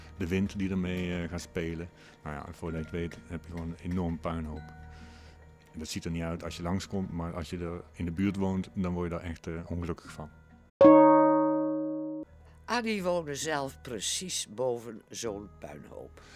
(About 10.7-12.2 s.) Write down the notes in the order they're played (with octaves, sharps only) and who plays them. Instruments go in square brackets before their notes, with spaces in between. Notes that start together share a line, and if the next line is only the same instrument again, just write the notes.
[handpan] D#4 C#5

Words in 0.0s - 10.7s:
de wind die ermee eh, gaat spelen. Nou ja, voordat je het weet heb je gewoon een enorm puinhoop. En dat ziet er niet uit als je langskomt, maar als je er in de buurt woont, dan word je daar echt ongelukkig van.